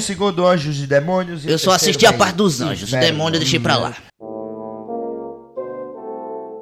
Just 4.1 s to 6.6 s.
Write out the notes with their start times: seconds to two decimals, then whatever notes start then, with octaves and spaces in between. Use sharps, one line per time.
4.21 D#2 A2
4.87 C#2 A#3
5.57 D2 B2 C5
5.95 C2 A3 C4 F#4 A4